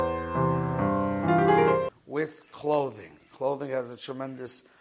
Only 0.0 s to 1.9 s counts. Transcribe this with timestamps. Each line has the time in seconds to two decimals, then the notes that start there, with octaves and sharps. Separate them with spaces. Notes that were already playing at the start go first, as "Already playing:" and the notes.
Already playing: E2 C5
0.34 C3 E3
0.79 G2
1.23 E3
1.28 F4
1.38 G4
1.48 G#4
1.58 A#4
1.68 C5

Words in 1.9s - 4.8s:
with clothing. Clothing has a tremendous